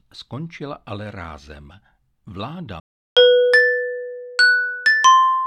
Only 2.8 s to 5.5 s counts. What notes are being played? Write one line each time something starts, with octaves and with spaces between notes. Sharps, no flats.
B4
A6
F#6
A6
C6